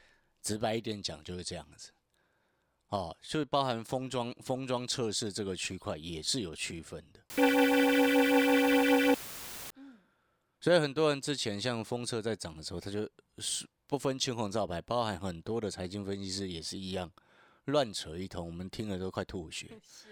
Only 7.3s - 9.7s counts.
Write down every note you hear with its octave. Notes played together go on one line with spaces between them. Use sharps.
C#4 B4 G5 A5